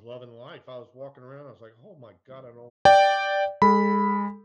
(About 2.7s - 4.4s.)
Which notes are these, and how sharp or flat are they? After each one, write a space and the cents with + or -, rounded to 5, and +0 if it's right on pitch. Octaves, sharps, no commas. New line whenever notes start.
D5 +0 G5 -5
G#3 -30 A4 +0 B5 +0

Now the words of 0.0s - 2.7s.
loving life. I was walking around. I was like, "Oh my god, I don't